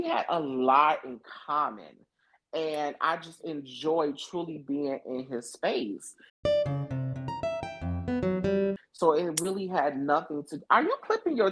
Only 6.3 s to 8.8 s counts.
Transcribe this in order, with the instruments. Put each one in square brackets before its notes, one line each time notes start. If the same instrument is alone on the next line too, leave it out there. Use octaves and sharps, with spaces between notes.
[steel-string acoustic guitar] D5
C#3
C3
C3
A#5
E5
G5
F2
B3
F#3
G3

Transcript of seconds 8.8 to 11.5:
So it really had nothing to. Are you clipping your